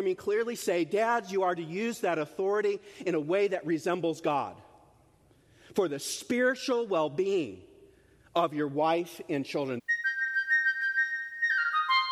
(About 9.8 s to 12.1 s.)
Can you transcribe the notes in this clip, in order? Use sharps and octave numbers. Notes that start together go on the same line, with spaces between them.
A#6
G6
A#6
G6
A#6
G6
G6
A#6
A#6
G6
F6
D#6
C6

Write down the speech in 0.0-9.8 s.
me clearly say, Dads, you are to use that authority in a way that resembles God for the spiritual well being of your wife and children.